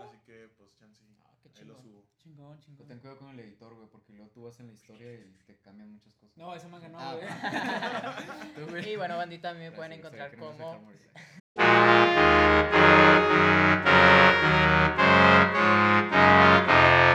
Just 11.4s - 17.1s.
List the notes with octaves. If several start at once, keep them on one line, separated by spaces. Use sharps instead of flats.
A#2 F3 G#3 F#4
F4
D#2 D#3 G#3
F2 D#3 F#3 G#4
F#2 D#3 F#3
F2 C#3 F#3 A#4
D#2 D#3 F#3
F#2 C#3 G#3 C5
G#2 F3 G#3 C#5
F#2 C#3 G#3 D#4
F4
F2 C3 F3 D#4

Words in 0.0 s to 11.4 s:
Así que pues chance Ah, qué ahí lo chingón. subo. Chingón, Pero chingón. ten cuidado con el editor, güey, porque luego tú vas en la historia y te cambian muchas cosas. No, esa manga no, Ah, güey. Y bueno, bandita, a mí me pueden encontrar como